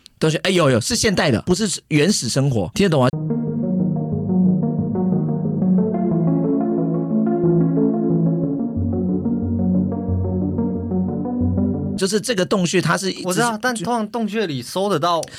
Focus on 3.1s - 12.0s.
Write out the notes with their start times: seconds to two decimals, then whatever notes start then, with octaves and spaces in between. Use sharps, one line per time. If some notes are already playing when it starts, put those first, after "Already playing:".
3.13 D#3
3.30 A#3
3.47 G#2
3.63 F#3
3.80 D#3
3.96 A#3
4.12 G#2
4.29 F#3
4.46 D#3
4.63 A#3
4.78 G#2
4.95 F#3
5.12 D#3
5.29 A#3
5.45 G#2
5.62 F#3
5.78 A3
5.94 F4
6.11 E3
6.27 C#4
6.44 A3
6.60 F4
6.78 E3
6.94 C#4
7.10 A3
7.26 F4
7.43 E3
7.60 C#4
7.77 A3
7.94 F4
8.10 E3
8.26 C#4
8.43 D3
8.59 A#3
8.76 F#2
8.93 F#3
9.09 D3
9.25 A#3
9.42 F#2
9.59 F#3
9.75 D3
9.92 A#3
10.08 F#2
10.24 F#3
10.42 D3
10.58 A#3
10.75 F#2
10.91 F#3
11.08 D3
11.25 B3
11.41 F#2
11.57 G3
11.74 D3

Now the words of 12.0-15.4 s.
就是这个洞穴它是我知道，但通常洞穴里搜得到